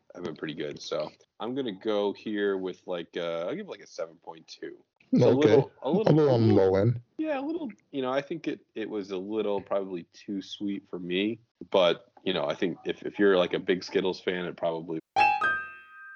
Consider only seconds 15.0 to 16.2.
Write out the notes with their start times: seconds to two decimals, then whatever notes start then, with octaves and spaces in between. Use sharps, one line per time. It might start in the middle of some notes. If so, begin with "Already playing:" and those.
15.16 G5 G#5 E7
15.41 D#6 G6